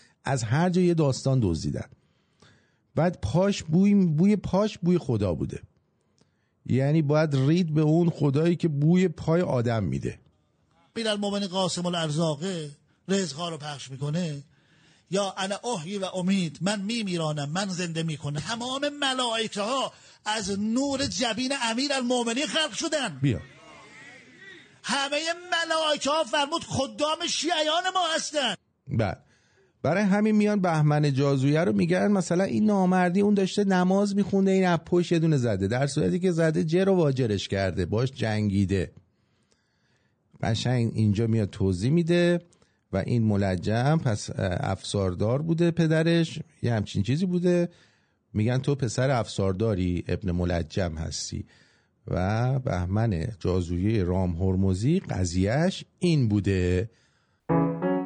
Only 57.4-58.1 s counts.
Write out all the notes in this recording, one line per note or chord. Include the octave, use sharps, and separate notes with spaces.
E2 C#3 E3
F#3 C#4